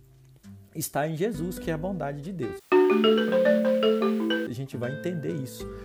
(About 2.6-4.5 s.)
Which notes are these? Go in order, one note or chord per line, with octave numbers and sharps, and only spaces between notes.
D4 F#4
A3 G4
A4
A3
B4
F#3 C5
A3 D5
A3 C5
A3 A4
A3 G4
E4
B4